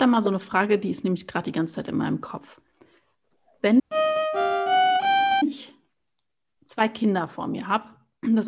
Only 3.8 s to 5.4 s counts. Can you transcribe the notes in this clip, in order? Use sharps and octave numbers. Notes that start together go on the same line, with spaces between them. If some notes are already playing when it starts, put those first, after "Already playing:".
D#5
G4 F5
F#5
G5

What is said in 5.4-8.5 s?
ich zwei Kinder vor mir habe, das